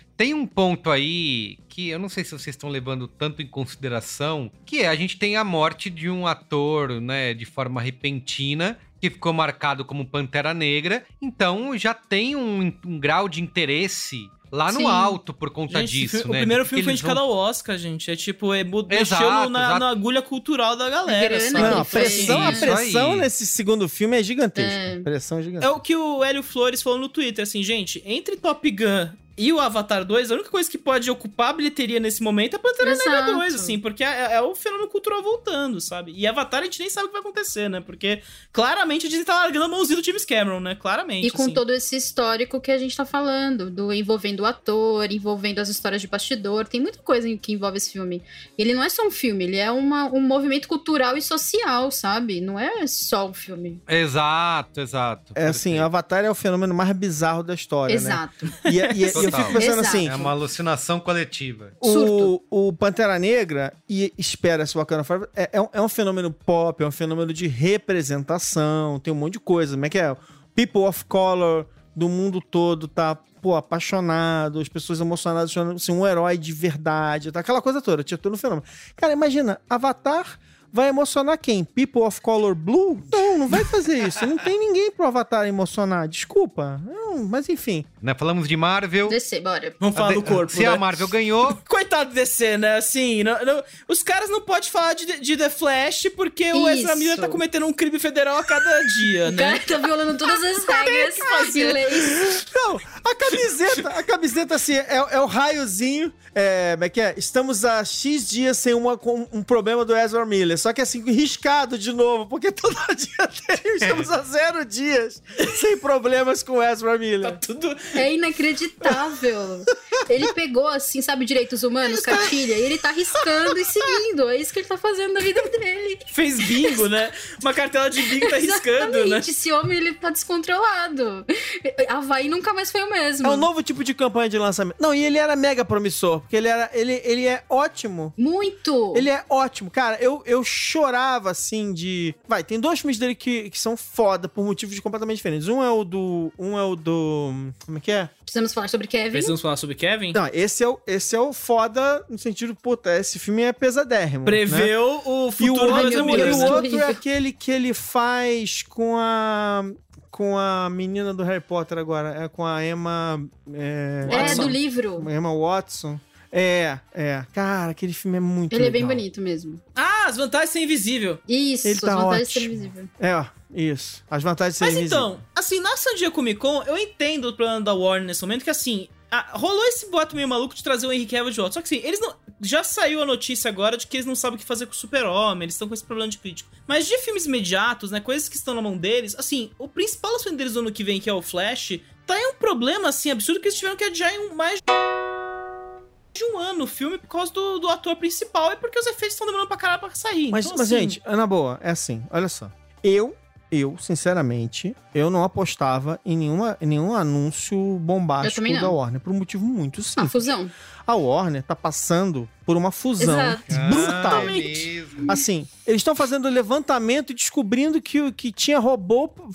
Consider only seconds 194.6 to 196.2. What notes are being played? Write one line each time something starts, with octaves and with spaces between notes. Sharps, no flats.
F#4 B4 D#5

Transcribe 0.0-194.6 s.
tem um ponto aí que eu não sei se vocês estão levando tanto em consideração, que é a gente tem a morte de um ator, né, de forma repentina, que ficou marcado como Pantera Negra, então já tem um, um grau de interesse lá no Sim. alto por conta Gente, disso, o né? primeiro do que filme foi indicado vão- ao Oscar, gente. É tipo, é, Exato, no- na, na agulha cultural da galera, Grana sabe? Não, a pressão, a pressão nesse segundo filme é gigantesca. É. Pressão É gigantesca. o que o Hélio Flores falou no Twitter, assim, gente, entre Top Gun e o Avatar 2, a única coisa que pode ocupar a bilheteria nesse momento é Pantera Negra Exato. 2, assim, porque é, é o fenômeno cultural voltando, sabe? E Avatar a gente nem sabe o que vai acontecer, né? Porque claramente a Disney tá largando a mãozinha do James Cameron, né? Clarmente. E com assim. todo esse histórico que a gente tá falando, do envolvendo o ator, envolvendo as histórias de bastidor, tem muita coisa que envolve esse filme. Ele não é só um filme, ele é uma, um movimento cultural e social, sabe? Não é só um filme. Exato, exato. É assim, Avatar é o fenômeno mais bizarro da história, né? Exato. E, e- e eu fico pensando Exato. assim, É uma alucinação coletiva. o, o Pantera Negra, e espera-se Wakanda Forever, é, é um, é um fenômeno pop, é um fenômeno de representação, tem um monte de coisa. Como é que é? People of color do mundo todo tá, pô, apaixonado, as pessoas emocionadas, assim, um herói de verdade, tá? aquela coisa toda, tinha todo um fenômeno. Cara, imagina, Avatar vai emocionar quem? People of color blue? Não, não vai fazer isso. Não tem ninguém pro Avatar emocionar, desculpa. Não, mas enfim. Né? Falamos de Marvel. Descer, bora. Vamos falar A do de- corpo, Se né? a Marvel ganhou, Coitado de DC, né? Assim, não- não- os caras não podem falar de, de The Flash porque o Ezra Isso. Miller tá cometendo um crime federal a cada dia, O né? cara tá violando todas as regras e leis. Não, a camiseta, a camiseta assim, é, é o raiozinho. É, como é que é? Estamos há X dias sem uma, com um problema do Ezra Miller. Só que assim, riscado de novo, porque todo dia tem. Estamos há zero dias sem problemas com o Ezra Tá Miller. tudo. É inacreditável. Ele pegou, assim, sabe, direitos humanos, cartilha, e ele tá riscando e seguindo. É isso que ele tá fazendo na vida dele. Fez bingo, né? Uma cartela de bingo tá riscando, né? Exatamente, esse homem, ele tá descontrolado. Havaí nunca mais foi o mesmo. É um novo tipo de campanha de lançamento. Não, e ele era mega promissor, porque ele era. Ele, ele é ótimo. Muito! Ele é ótimo. Cara, eu, eu chorava assim de. Vai, tem dois filmes dele que, que são foda por motivos completamente diferentes. Um é o do. Um é o do. Como é que é? Precisamos falar sobre Kevin. Precisamos falar sobre Kevin? Não, esse é o, esse é o foda no sentido, puta, esse filme é pesadérrimo. né? Preveu o E o futuro outro, das e o né? outro é aquele que ele faz com a. Com a menina do Harry Potter agora. É com a Emma. É, É, do livro. Emma Watson. É, é. Cara, aquele filme é muito Ele é bem legal. bonito mesmo. Ah, as vantagens de ser invisível. Isso, Ele tá as vantagens de ser ótimo. invisível. É, ó, isso. As vantagens de ser Mas invisível. então, assim, na San Diego Comic Con, eu entendo o plano da Warner nesse momento, que assim, a- rolou esse boato meio maluco de trazer o Henry Cavill de volta. Só que assim, eles não. Já saiu a notícia agora de que eles não sabem o que fazer com o Super-Homem, eles estão com esse problema de crítico. Mas de filmes imediatos, né? Coisas que estão na mão deles, assim, o principal lançamento deles do ano que vem, que é o Flash, tá em um problema, assim, absurdo que eles tiveram que adiar em mais